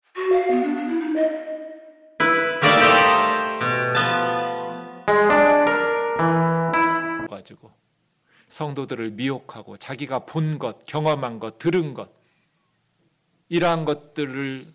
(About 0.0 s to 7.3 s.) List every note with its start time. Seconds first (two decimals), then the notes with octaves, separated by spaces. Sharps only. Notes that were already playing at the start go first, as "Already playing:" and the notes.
0.16 F#4
0.33 F5
0.51 B3
0.63 D4
0.76 D4
0.88 E4
1.00 D#4
1.16 D#5
2.20 E4 B4
2.62 G3 A3 A#3 D#4 D5 E5
2.80 G4 A4 C5 D#5 E5 G5
3.61 B2
3.95 F3 B3 A5
5.08 G#3
5.30 D4
5.67 A#4
6.19 E3
6.74 E4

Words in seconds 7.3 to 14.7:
가지고 성도들을 미혹하고 자기가 본 것, 경험한 것, 들은 것 이러한 것들을